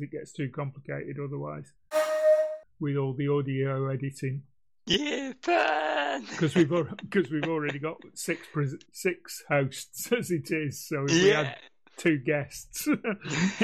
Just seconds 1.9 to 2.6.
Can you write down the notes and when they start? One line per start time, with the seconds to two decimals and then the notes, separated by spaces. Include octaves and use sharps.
1.93 D#5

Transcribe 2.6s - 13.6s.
with all the audio editing. yeah. Because we've because we've already got six pres- six hosts as it is. So if we Yeah. had two guests,